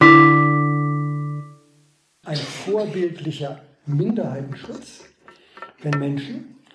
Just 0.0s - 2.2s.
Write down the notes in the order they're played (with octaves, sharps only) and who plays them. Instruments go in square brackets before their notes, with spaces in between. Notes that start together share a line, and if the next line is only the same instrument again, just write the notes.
[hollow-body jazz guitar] D3 [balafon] E4 [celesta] D6 B6